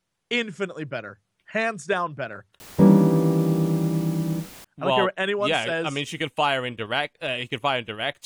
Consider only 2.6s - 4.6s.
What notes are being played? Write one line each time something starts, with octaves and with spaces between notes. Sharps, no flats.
D#3 E3 G3 A#3 C#4 D4